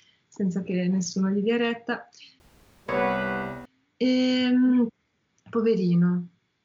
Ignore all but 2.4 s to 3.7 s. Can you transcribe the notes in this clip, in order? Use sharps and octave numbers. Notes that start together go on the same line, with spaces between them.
C2 G3 B3 B4 C#5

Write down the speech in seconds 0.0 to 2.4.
senza che nessuno gli dia retta.